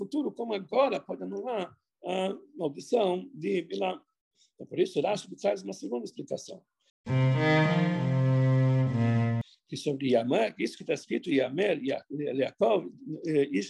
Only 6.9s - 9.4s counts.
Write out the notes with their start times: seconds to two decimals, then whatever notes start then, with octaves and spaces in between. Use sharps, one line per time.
7.08 C3
7.38 D#3
7.69 F3
7.99 C3
8.92 A#2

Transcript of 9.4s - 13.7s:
que sobre Yamer, isso que está escrito Yamer Yaakov, eh,